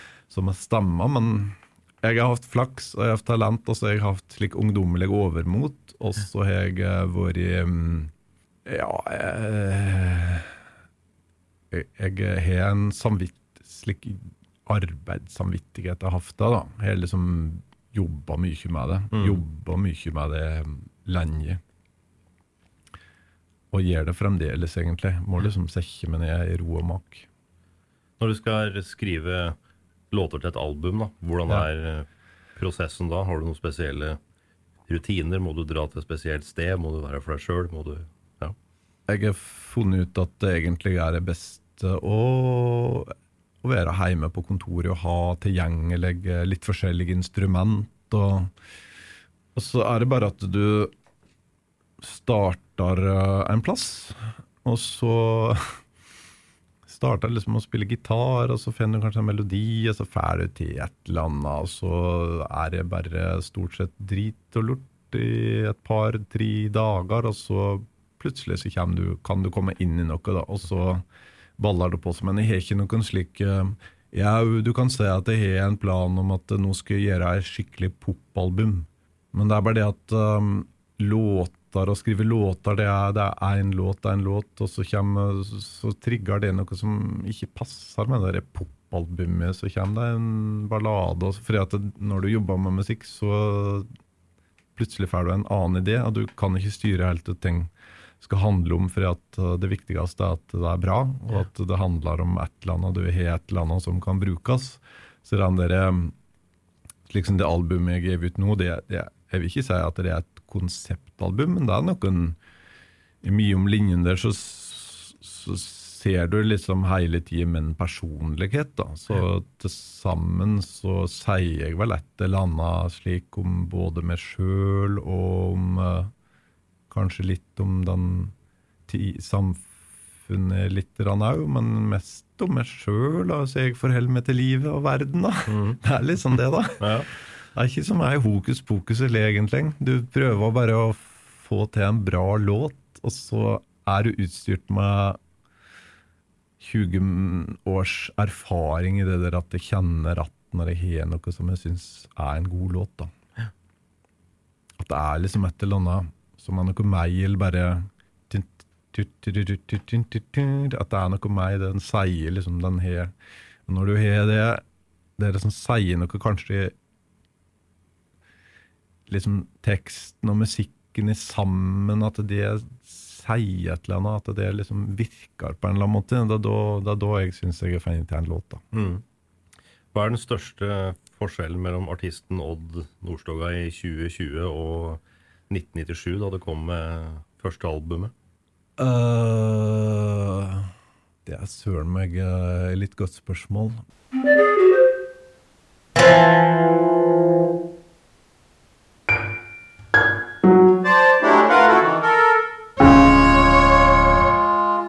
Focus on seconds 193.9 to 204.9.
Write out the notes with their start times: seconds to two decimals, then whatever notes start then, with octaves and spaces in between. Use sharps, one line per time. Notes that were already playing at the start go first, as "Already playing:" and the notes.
194.12 C4
194.25 D5
194.37 G#4
194.58 F#4
194.72 C5
195.96 E3 F3
199.09 D7
199.94 G#6
200.44 F#3
200.84 C5 D5 A5
201.22 F#3 G#3 A3 D4 E4 G4
201.50 A3 F4 A#4 B4 F5 F#5
201.68 C#3 E4 F#4 A4
201.81 D#3 E3
202.02 A4 A#4
202.80 D1 F2 C#3 G#3 C#4 F4 C#5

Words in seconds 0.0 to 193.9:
som stemmer, men jeg har hatt flaks og jeg har hatt talent, og så har jeg hatt slik ungdommelig overmot, og så har jeg eh, vært mm, Ja jeg, jeg har en samvitt, slik arbeidssamvittighet jeg har hatt da. Jeg har liksom jobba mye med det. Mm. Jobba mye med det lenge. Og gjør det fremdeles, egentlig. Må liksom sette meg ned i ro og mak. Når du skal skrive låter til et album, da, hvordan ja. er eh, prosessen da? Har du noen spesielle rutiner? Må du dra til et spesielt sted? Må du være for deg sjøl? Ja. Jeg har funnet ut at det egentlig er det best å, å være hjemme på kontoret og ha tilgjengelig litt forskjellige instrument. Og, og, så er det bare at du starter eh, en plass, og så starter liksom å spille gitar, og så finner du kanskje en melodi, og så drar du til et eller annet, og så er det bare stort sett drit og lort i et par-tre dager, og så plutselig så du, kan du komme inn i noe, da, og så baller det på seg. Men jeg har ikke noen slik eh, ja, Du kan si at jeg har en plan om at nå skal jeg gjøre et skikkelig popalbum. Men det er bare det at um, låter, å skrive låter, det er, én låt, det er en låt, og så, kommer, så trigger det noe som ikke passer med det popalbumet. Så kommer det en ballade. For når du jobber med musikk, så plutselig får du en annen idé, og du kan ikke styre helt og tenke skal handle om, for at uh, det viktigste er at det er bra, og at det handler om et eller annet, du har et eller annet som kan brukes. Så den der, liksom det albumet jeg gir ut nå, det, det, jeg vil ikke si at det er et konseptalbum, men det er noen Mye om linjen der så, så ser du liksom hele tida min personlighet, da. Så til sammen så sier jeg vel et eller annet slik om både meg sjøl og om eh, Kanskje litt om den samfunnet litt òg, men mest om meg sjøl. Altså, jeg forholder meg til livet og verden, da. Det er liksom det, da. Ja. Det er ikke så mye hokus pokus eller egentlig. Du prøver bare å få til en bra låt, og så er du utstyrt med 20 års erfaring i det der at jeg kjenner at når jeg har noe som jeg syns er en god låt, da. At det er liksom et eller annet som er noe meg, eller bare At det er noe meg, den sier liksom den har når du har det, det er det som sier noe kanskje liksom teksten og musikken er sammen, at det sier et eller annet, at det liksom virker på en eller annen måte. Det er da, det er da jeg syns jeg er fan til en låt. Mm. Hva er den største forskjellen mellom artisten Odd Nordstoga i 2020 og 1997, da det kom med første albumet? Uh, det er søren meg uh, litt godt spørsmål.